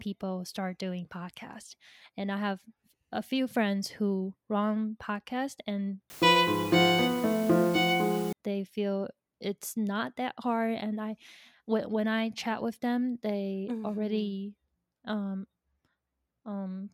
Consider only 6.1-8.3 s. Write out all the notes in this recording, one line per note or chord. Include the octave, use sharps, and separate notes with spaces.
F3 B4
G#2
F3 F#5
B3
A3
F3
F3 F#5
G#3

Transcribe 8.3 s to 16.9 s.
they feel it's not that hard and i when, when i chat with them they Mhm. already um um